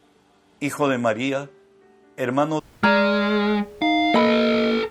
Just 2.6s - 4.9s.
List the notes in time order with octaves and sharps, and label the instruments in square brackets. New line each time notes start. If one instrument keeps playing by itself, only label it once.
[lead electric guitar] G#3 [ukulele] G#4 D5 A#5 [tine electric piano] F6
[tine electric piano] D#4 [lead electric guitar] F5
[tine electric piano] A#3 [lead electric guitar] A4 B4 [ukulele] D#5 B5